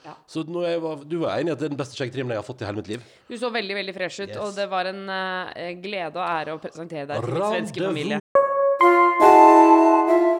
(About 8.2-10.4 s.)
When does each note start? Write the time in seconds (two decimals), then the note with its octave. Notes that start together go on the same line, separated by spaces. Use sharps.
8.35 C#5
8.81 F4 C6
9.21 E4 F#4 G#4 D#5 A5
10.08 F4 E5